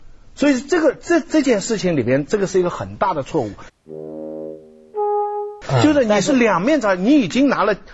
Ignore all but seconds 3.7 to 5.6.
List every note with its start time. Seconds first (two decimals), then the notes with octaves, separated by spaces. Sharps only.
3.88 D#2
4.96 G#4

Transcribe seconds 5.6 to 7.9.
就是你是两面找，你已经拿了